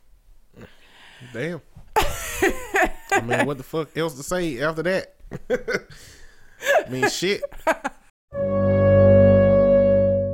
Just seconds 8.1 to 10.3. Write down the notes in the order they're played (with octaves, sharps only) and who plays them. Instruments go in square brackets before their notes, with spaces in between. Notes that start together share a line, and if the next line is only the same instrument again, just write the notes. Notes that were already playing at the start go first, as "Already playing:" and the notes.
[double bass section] G1 [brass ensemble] C#5